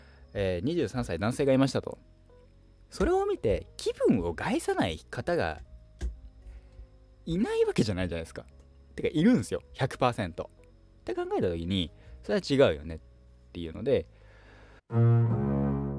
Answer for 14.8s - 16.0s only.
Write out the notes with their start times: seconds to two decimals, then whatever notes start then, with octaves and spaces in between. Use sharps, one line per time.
14.92 A#2
15.29 C#2